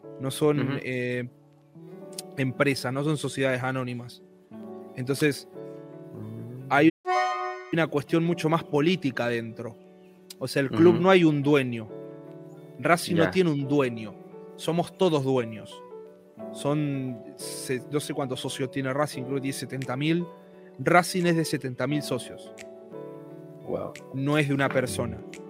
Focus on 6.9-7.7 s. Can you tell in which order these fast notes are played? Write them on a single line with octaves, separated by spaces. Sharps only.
F#4 C6 D#5